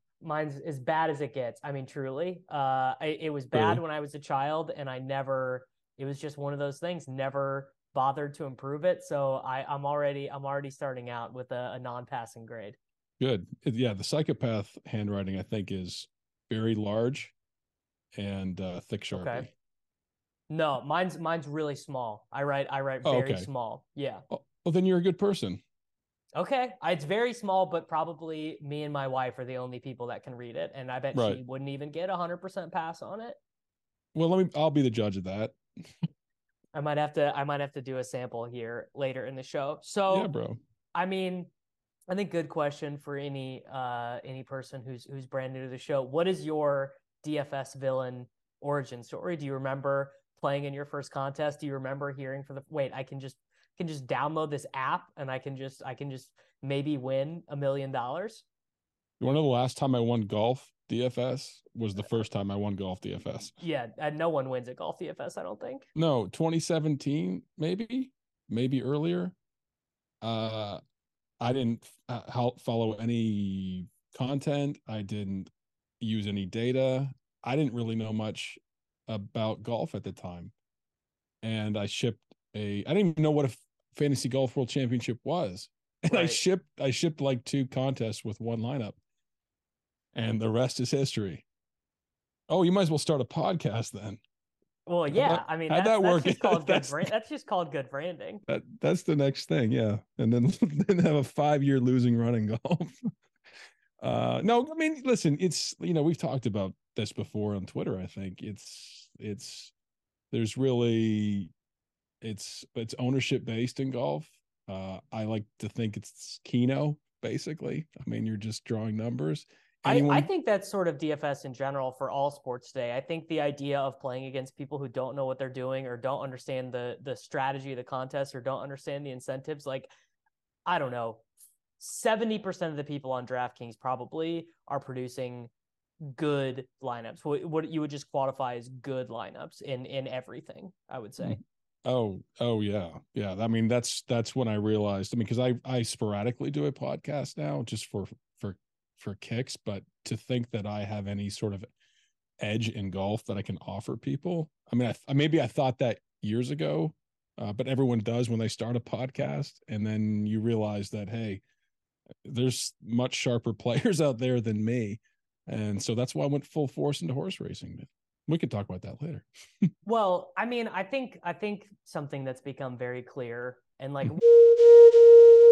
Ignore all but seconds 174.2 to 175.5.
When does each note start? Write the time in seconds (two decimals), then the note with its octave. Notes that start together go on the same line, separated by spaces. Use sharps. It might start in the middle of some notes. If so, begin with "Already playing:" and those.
174.22 A#4
174.57 A#4
174.92 A#4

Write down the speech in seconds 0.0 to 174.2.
mine's as bad as it gets. I mean, truly, uh, I, it was bad Really? when I was a child, and I never. It was just one of those things. Never bothered to improve it. So I, I'm already, I'm already starting out with a, a non-passing grade. good. Yeah, the psychopath handwriting I think is very large and uh, thick sharpie. Okay. No, mine's mine's really small. I write, I write Oh, very okay. small. Yeah. Oh, well, then you're a good person. Okay. It's very small, but probably me and my wife are the only people that can read it, and I bet she wouldn't even get a hundred percent pass on it. Well, let me. I'll be the judge of that. I might have to, I might have to do a sample here later in the show. So. yeah, bro. I mean, I think good question for any uh any person who's who's brand new to the show. What is your DFS villain origin story? Do you remember playing in your first contest? Do you remember hearing for the wait, I can just can just download this app and I can just I can just maybe win a million dollars? You want to know the last time I won golf DFS was the first time I won golf DFS. Yeah, and no one wins at golf DFS, I don't think. No, 2017, maybe, maybe earlier. Uh, I didn't uh, help follow any content. I didn't use any data. I didn't really know much about golf at the time, and I shipped a. I didn't even know what a fantasy golf world championship was, and I shipped. I shipped like two contests with one lineup, and the rest is history. Oh, you might as well start a podcast then. Well, yeah, that- I mean that's, that that's just called good That's- brand. That's just called good branding. That that's the next thing, yeah. And then then have a five year losing run in golf. Uh no, I mean, listen, it's you know, we've talked about this before on Twitter, I think. It's it's there's really it's it's ownership based in golf. Uh I like to think it's Keno, basically. I mean, you're just drawing numbers. Anyone? I, I think that's sort of DFS in general for all sports today. I think the idea of playing against people who don't know what they're doing or don't understand the the strategy of the contest or don't understand the incentives, like I don't know, 70% of the people on DraftKings probably are producing good lineups. What, what you would just qualify as good lineups in in everything, I would say. Oh, oh yeah. Yeah. I mean, that's that's when I realized. I mean, because I I sporadically do a podcast now just for for for kicks, but to think that I have any sort of edge in golf that I can offer people. I mean, I maybe I thought that years ago, uh, but everyone does when they start a podcast, and then you realize that hey, there's much sharper players out there than me, and so that's why I went full force into horse racing. We could talk about that later. well, I mean, I think I think something that's become very clear and like mm-hmm.